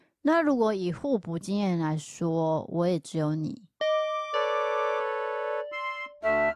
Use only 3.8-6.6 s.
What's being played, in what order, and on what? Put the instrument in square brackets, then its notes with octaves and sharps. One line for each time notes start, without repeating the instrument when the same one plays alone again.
[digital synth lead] D#5 [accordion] D6
[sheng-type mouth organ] A4 B4 C#5 [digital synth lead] D5
[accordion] C6 [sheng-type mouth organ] E6
[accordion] D2 A3 [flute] E5 [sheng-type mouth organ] F6